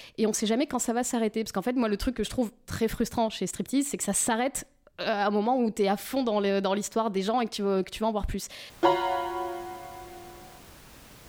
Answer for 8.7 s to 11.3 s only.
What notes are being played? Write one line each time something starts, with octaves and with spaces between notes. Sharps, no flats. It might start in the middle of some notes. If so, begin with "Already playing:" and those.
F4 F#4 C#5 A#5 B5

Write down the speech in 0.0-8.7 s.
et on sait jamais quand ça va s'arrêter. Parce qu'en fait, moi, le truc que je trouve très frustrant chez striptease, c'est que ça s'arrête euh, à un moment où tu es à fond dans le- dans l'histoire des gens et que tu, veux, que tu veux en voir plus.